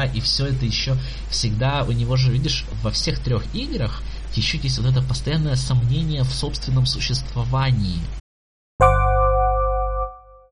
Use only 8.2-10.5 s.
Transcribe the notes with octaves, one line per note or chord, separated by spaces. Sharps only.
G1 C5 F#5 D6